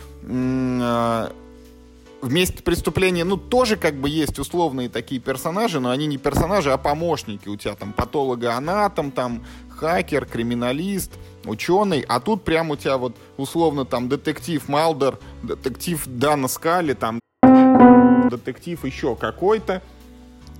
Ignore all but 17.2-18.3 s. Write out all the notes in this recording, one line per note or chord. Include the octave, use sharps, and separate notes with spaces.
C4
C4
B3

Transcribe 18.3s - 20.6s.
детектив еще какой-то,